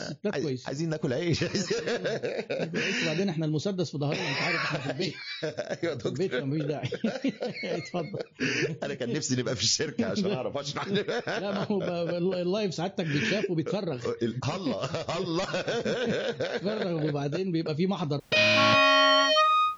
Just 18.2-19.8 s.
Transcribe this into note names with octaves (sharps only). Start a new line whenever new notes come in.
A2 D#5
C#4
D#5
D#6